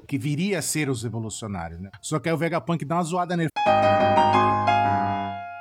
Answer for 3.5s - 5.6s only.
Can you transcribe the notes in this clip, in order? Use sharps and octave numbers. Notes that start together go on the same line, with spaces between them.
G#5
G#1 D#5 G5
G2 D#5 G5
G#1 D#5 G5
G#1 G5 A#5
G#1 G#5 C6
G#1
G#1 F5 G#5
G2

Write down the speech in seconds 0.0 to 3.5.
Que viria a ser os revolucionários, né? Só que aí o Vegapunk dá uma zoada nele.